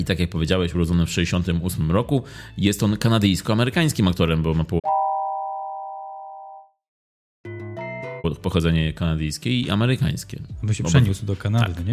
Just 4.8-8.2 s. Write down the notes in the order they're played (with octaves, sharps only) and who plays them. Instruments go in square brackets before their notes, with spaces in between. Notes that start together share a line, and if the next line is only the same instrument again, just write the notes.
[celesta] D#5 G5 A#5 B5
[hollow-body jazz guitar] G#2 [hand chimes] F4
[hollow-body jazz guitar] G#2
[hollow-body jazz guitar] B1 [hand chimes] E5 A#5 C7
[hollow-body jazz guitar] C3 G4 B4